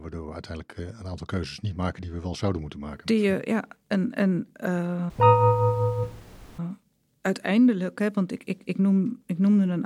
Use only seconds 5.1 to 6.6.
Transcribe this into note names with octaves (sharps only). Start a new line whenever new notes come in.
A2 B4 A#5 D#6